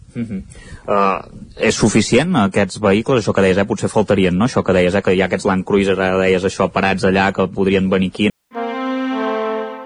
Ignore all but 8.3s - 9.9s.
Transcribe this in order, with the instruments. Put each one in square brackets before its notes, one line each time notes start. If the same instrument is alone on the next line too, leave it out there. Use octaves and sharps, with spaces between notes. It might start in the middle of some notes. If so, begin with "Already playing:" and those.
[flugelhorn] A#3 [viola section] C4
[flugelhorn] A3